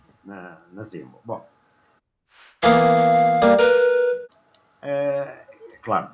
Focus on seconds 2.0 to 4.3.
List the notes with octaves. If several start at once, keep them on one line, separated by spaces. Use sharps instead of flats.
E3 A#3 B3 F5
G3 A#3
A#4 B4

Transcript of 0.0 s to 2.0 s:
na, na Zimbo. Bom,